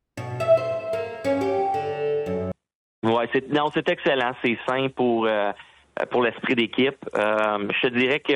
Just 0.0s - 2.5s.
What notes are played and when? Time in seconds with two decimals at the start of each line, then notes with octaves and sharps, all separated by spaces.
0.17 B2
0.40 E5
0.57 C5
0.93 A#3
1.24 C#4
1.41 G4
1.74 D3
2.26 F#2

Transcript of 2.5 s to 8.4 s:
Ouais, c'est non, c'est excellent. C'est sain pour pour l'esprit d'équipe. je te dirais que